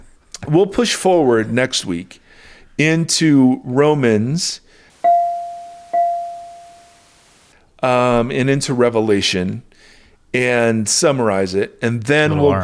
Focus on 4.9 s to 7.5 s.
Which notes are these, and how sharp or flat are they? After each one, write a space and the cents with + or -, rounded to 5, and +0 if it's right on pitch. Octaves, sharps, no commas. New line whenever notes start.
F5 -15
F5 -20